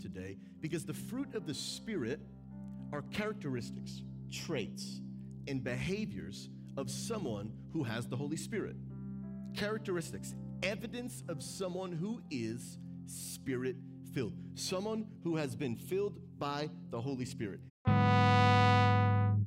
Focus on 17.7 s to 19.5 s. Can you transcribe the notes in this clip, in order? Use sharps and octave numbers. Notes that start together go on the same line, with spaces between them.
G#2 D3 F#3 B3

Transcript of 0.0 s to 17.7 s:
today because the fruit of the Spirit are characteristics, traits, and behaviors of someone who has the Holy Spirit. Characteristics, evidence of someone who is spirit filled, someone who has been filled by the Holy Spirit.